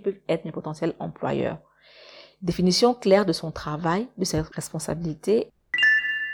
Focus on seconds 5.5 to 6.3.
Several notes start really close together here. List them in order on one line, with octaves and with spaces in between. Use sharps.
B6 F7 A6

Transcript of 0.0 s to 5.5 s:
peuvent être mes potentiels employeurs. Définition claire de son travail, de ses responsabilités